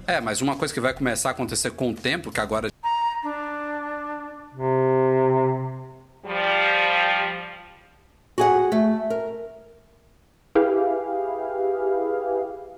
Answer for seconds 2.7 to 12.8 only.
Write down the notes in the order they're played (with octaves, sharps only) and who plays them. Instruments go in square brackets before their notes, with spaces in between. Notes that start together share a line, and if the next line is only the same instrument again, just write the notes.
[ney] A#5
D4
[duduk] C3
[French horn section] F3 G3
[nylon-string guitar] F#4 G#4 F#5
A3
A#4
[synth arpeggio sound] E4 G4 G#4 B4 F5